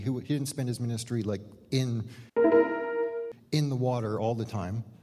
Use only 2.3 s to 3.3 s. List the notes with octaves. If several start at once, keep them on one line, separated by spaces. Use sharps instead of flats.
A#4
E4
A#4